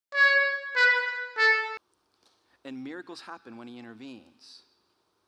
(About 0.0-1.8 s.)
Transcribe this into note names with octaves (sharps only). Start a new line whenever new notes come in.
C#5
B4
A4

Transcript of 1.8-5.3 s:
And miracles happen when He intervenes.